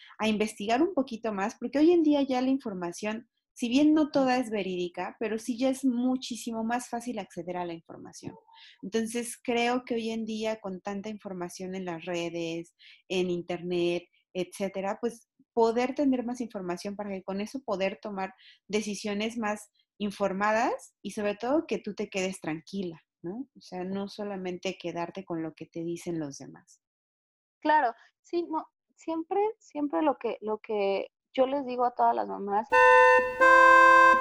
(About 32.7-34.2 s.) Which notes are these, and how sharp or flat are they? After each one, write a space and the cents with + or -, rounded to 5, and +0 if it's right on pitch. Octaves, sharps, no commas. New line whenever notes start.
B4 +35 A5 +35
E4 +30 C5 +0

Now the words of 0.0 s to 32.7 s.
a investigar un poquito más, porque hoy en día ya la información, si bien no toda es verídica, pero sí ya es muchísimo más fácil acceder a la información. Entonces, creo que hoy en día con tanta información en las redes, en internet, etcétera, pues poder tener más información para que con eso poder tomar decisiones más informadas y sobre todo que tú te quedes tranquila, ¿no? O sea, no solamente quedarte con lo que te dicen los demás. Claro, sí, no, siempre, siempre lo que, lo que yo les digo a todas las mamás